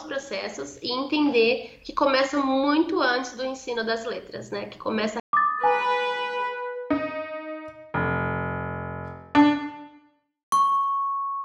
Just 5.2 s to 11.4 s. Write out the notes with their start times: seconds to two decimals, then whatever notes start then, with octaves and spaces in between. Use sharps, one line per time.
5.33 D6 D#6 A6
5.64 B4 G#5 A#5
6.90 D#4
7.94 F1
9.35 D4
10.52 C#6